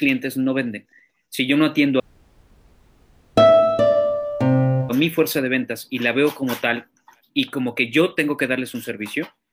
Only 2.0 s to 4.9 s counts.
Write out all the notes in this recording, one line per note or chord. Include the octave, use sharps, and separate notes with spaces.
E5
D5
C3